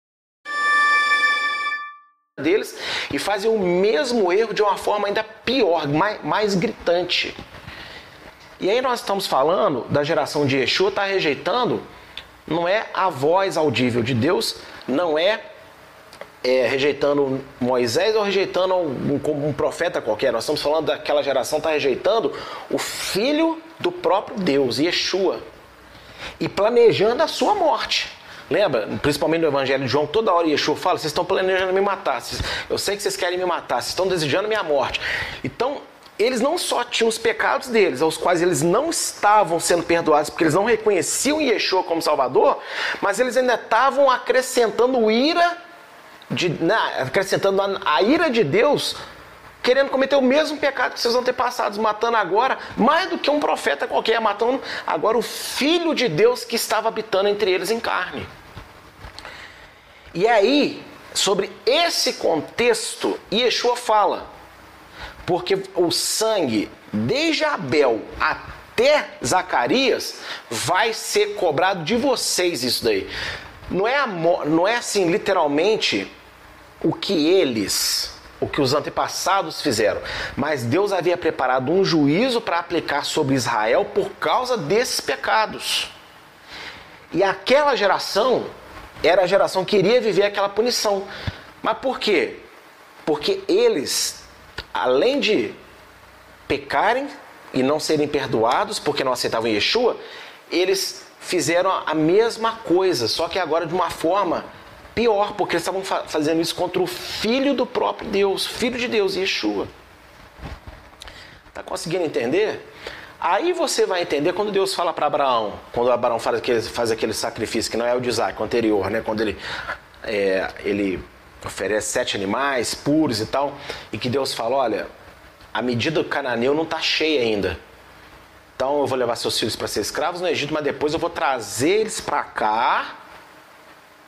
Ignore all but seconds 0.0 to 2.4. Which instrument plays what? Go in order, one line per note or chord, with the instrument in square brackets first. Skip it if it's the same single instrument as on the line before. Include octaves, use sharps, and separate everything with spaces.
[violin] D6 A6